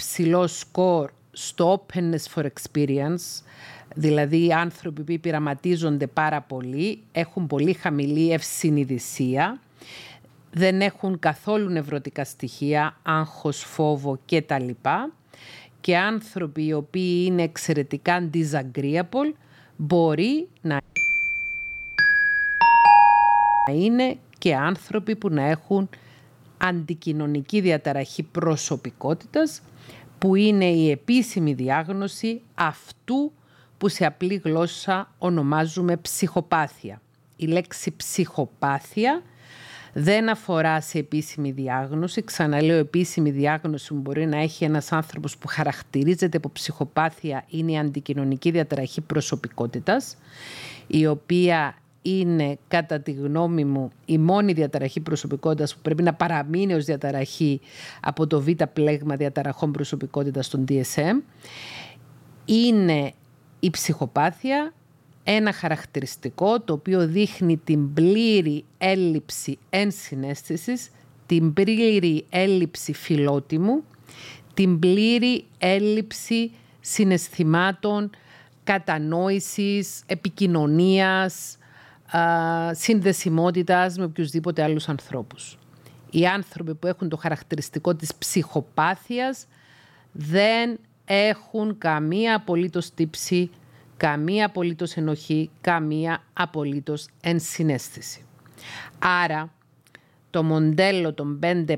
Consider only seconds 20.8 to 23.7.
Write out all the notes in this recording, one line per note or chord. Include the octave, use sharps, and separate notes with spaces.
D7
G#6
A#5
G#5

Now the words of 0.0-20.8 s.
ψηλό σκορ στο openness for experience, Δηλαδή οι άνθρωποι που πειραματίζονται πάρα πολύ έχουν πολύ χαμηλή ευσυνειδησία, δεν έχουν καθόλου νευρωτικά στοιχεία, άγχος, φόβο κτλ. Και άνθρωποι οι οποίοι είναι εξαιρετικά disagreeable μπορεί να